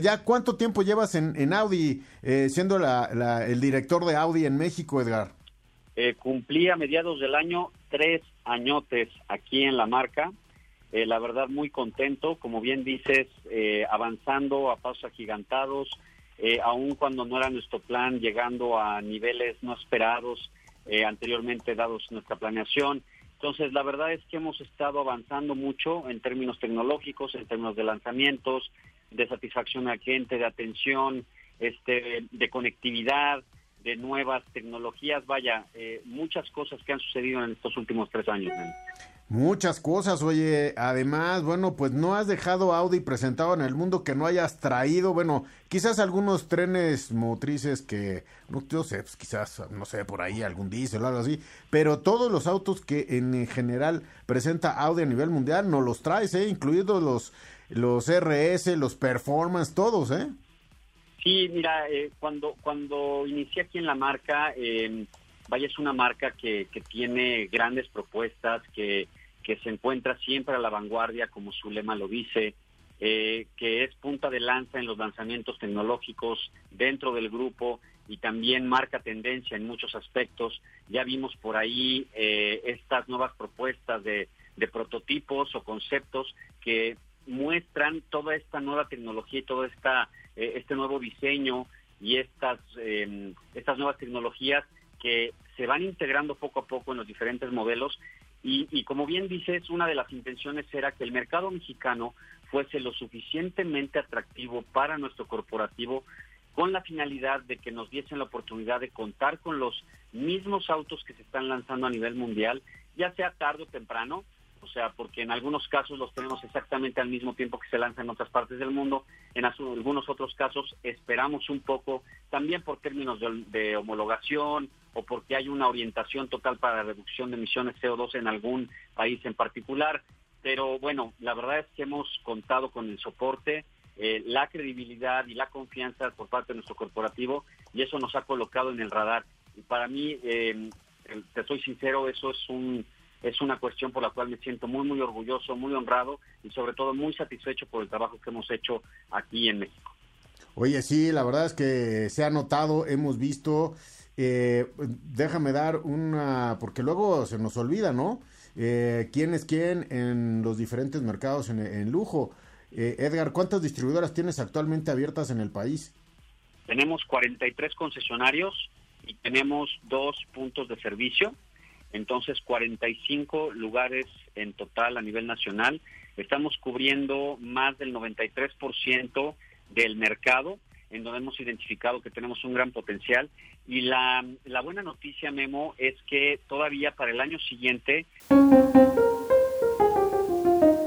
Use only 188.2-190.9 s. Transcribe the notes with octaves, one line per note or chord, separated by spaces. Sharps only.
C#4
C4
C4
A#4
C5
A#4
G#4
G4
G4
F4
F4
D#4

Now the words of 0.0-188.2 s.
¿Ya cuánto tiempo llevas en, Audi eh, siendo el director de Audi en México, Edgar? Eh, cumplí a mediados del año tres añotes aquí en la marca eh, la verdad muy contento, como bien dices, eh, avanzando a pasos agigantados, eh, aun cuando no era nuestro plan, llegando a niveles no esperados anteriormente dados nuestra planeación. Entonces, la verdad es que hemos estado avanzando mucho en términos tecnológicos, en términos de lanzamientos, de satisfacción al cliente, de atención, este, de conectividad, de nuevas tecnologías. Vaya, muchas cosas que han sucedido en estos últimos tres años. Muchas cosas, oye, además, bueno, pues no has dejado Audi presentado en el mundo que no hayas traído, bueno, quizás algunos trenes motrices que, no sé, pues quizás, no sé, por ahí algún diésel o algo así, pero todos los autos que en general presenta Audi a nivel mundial no los traes, ¿eh? Incluidos los, los RS, los Performance, todos, ¿eh? Sí, mira, eh, cuando, cuando inicié aquí en la marca, eh, Vaya es una marca que, que tiene grandes propuestas, que, que se encuentra siempre a la vanguardia, como su lema lo dice, eh, que es punta de lanza en los lanzamientos tecnológicos dentro del grupo y también marca tendencia en muchos aspectos. Ya vimos por ahí eh, estas nuevas propuestas de, de prototipos o conceptos que muestran toda esta nueva tecnología y todo esta, eh, este nuevo diseño y estas, estas nuevas tecnologías que se van integrando poco a poco en los diferentes modelos y, como bien dices, una de las intenciones era que el mercado mexicano fuese lo suficientemente atractivo para nuestro corporativo con la finalidad de que nos diesen la oportunidad de contar con los mismos autos que se están lanzando a nivel mundial, ya sea tarde o temprano, o sea, porque en algunos casos los tenemos exactamente al mismo tiempo que se lanzan en otras partes del mundo, en algunos otros casos esperamos un poco, también por términos de, homologación o porque hay una orientación total para la reducción de emisiones CO2 en algún país en particular, pero bueno, la verdad es que hemos contado con el soporte, eh, la credibilidad y la confianza por parte de nuestro corporativo y eso nos ha colocado en el radar. Y para mí, eh, te soy sincero, eso es un es una cuestión por la cual me siento muy, muy orgulloso, muy honrado y sobre todo muy satisfecho por el trabajo que hemos hecho aquí en México. Oye, sí, la verdad es que se ha notado, hemos visto, eh, déjame dar una, porque luego se nos olvida, ¿no? Eh, ¿Quién es quién en los diferentes mercados en, lujo? Eh, Edgar, ¿cuántas distribuidoras tienes actualmente abiertas en el país? Tenemos 43 concesionarios y tenemos dos puntos de servicio, entonces 45 lugares en total a nivel nacional. Estamos cubriendo más del 93% del mercado, en donde hemos identificado que tenemos un gran potencial. Y la, la buena noticia, Memo, es que todavía para el año siguiente